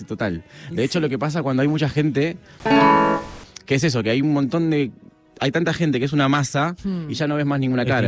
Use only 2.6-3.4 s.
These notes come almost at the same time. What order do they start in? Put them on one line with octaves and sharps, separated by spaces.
A3 C#4 G#3 E3